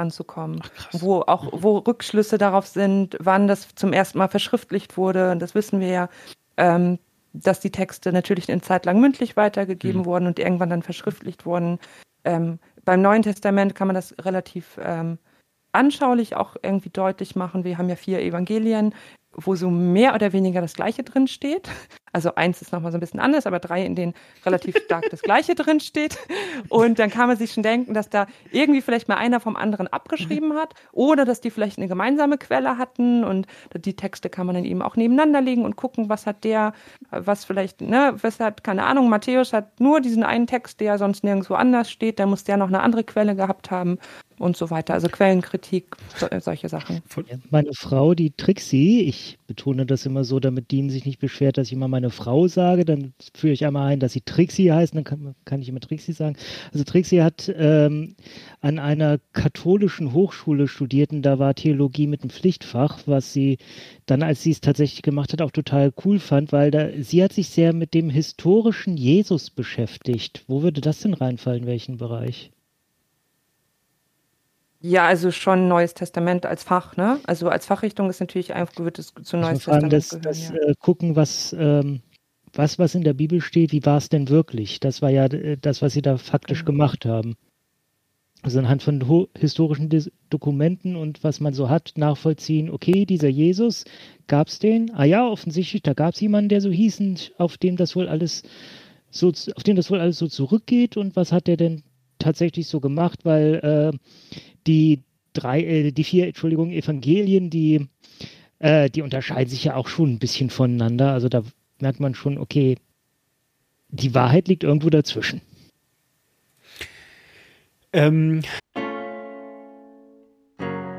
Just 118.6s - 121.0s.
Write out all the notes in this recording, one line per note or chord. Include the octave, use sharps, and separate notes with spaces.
A3 C#4 F4
F#2 C#3 F#3 A#3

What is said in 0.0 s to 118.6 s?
ranzukommen, Ach, wo auch wo Rückschlüsse darauf sind, wann das zum ersten Mal verschriftlicht wurde. Und das wissen wir ja, ähm, dass die Texte natürlich eine Zeit lang mündlich weitergegeben hm. wurden und irgendwann dann verschriftlicht wurden. Ähm, beim Neuen Testament kann man das relativ ähm, anschaulich auch irgendwie deutlich machen. Wir haben ja vier Evangelien, wo so mehr oder weniger das Gleiche drin steht. Also eins ist nochmal so ein bisschen anders, aber drei, in denen relativ stark das Gleiche drin steht. Und dann kann man sich schon denken, dass da irgendwie vielleicht mal einer vom anderen abgeschrieben hat oder dass die vielleicht eine gemeinsame Quelle hatten und die Texte kann man dann eben auch nebeneinander legen und gucken, was hat der, was vielleicht, ne, was hat, keine Ahnung, Matthäus hat nur diesen einen Text, der sonst nirgendwo anders steht, da muss der noch eine andere Quelle gehabt haben und so weiter. Also Quellenkritik, so, äh, solche Sachen. Meine Frau, die Trixie, ich betone das immer so, damit Dean sich nicht beschwert, dass ich immer meine Frau sage, dann führe ich einmal ein, dass sie Trixie heißt, dann kann, kann ich immer Trixie sagen. Also Trixie hat ähm, an einer katholischen Hochschule studiert und da war Theologie mit einem Pflichtfach, was sie dann, als sie es tatsächlich gemacht hat, auch total cool fand, weil da, sie hat sich sehr mit dem historischen Jesus beschäftigt. Wo würde das denn reinfallen, welchen Bereich? Ja, also schon Neues Testament als Fach, ne? Also als Fachrichtung ist natürlich einfach, wird es zu Neues Testament das, gehören, das ja. äh, gucken, was, ähm, was, was in der Bibel steht, wie war es denn wirklich? Das war ja äh, das, was sie da faktisch genau. gemacht haben. Also anhand von historischen Dis Dokumenten und was man so hat, nachvollziehen, okay, dieser Jesus, gab es den? Ah ja, offensichtlich, da gab es jemanden, der so hieß auf dem das wohl alles so, auf dem das wohl alles so zurückgeht und was hat der denn tatsächlich so gemacht, weil äh, die drei, äh, die vier, Entschuldigung, Evangelien, die, äh, die unterscheiden sich ja auch schon ein bisschen voneinander. Also da merkt man schon, okay, die Wahrheit liegt irgendwo dazwischen. Ähm,